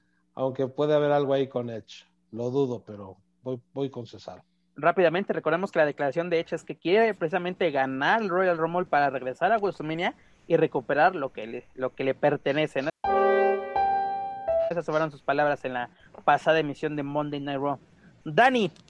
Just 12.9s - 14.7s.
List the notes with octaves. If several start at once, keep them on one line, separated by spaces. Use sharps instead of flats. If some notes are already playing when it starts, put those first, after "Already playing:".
G#3 B3 G4 C#5 G5
G5
E5